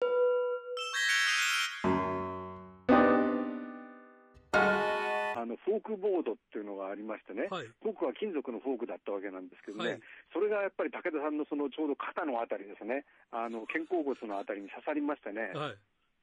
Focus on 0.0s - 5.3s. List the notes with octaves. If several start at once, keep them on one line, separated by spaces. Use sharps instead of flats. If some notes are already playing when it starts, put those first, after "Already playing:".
B4
E6 E7 G7
C#6 G6 G#6 A#6 B6 G7
F#6 G#6 C#7 D7 F7 G7
D#6 E6 F#6 C7 D#7 F7
F6 F#6 C7 D#7 E7 G7
E6 D7
F#2
B3 C4 D4 D#4 G4 D5
G#3 F#4 D#5 A5 B5 F6